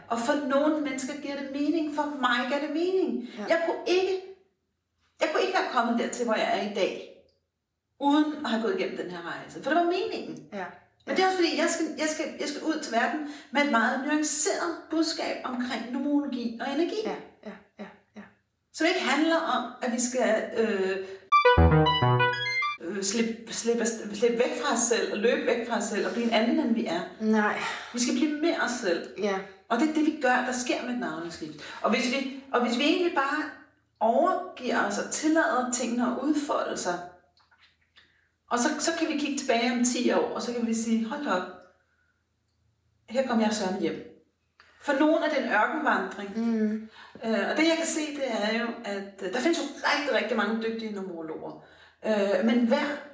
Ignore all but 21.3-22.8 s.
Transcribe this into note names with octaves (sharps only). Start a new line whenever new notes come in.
D6
B4
E2
D#3
B5
B2
B4
G#6
C7
D6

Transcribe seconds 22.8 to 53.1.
slippe, slippe, slippe væk fra os selv, og løbe væk fra os selv, og blive en anden, end vi er. Nej. Vi skal blive mere os selv. Ja. Og det er det, vi gør, der sker med navneskift. Og hvis vi, og hvis vi egentlig bare overgiver os og tillader tingene at udfolde sig, og så, så kan vi kigge tilbage om 10 år, og så kan vi sige, hold op, her kommer jeg så hjem. For nogen er det en ørkenvandring. Mm. Øh, og det jeg kan se, det er jo, at øh, der findes jo rigtig, rigtig mange dygtige numerologer. Øh, men hver,